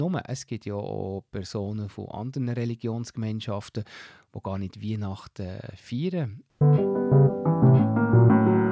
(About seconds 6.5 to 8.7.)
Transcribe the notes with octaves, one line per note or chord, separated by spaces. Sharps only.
D3 B3
G3
B3
C#3 G3
G3
E3
A2 C3
A2
A#3
A#2 F#3
A2
F#3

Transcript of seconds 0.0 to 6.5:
Nur, es gibt ja auch Personen von anderen Religionsgemeinschaften, die gar nicht Weihnachten feiern.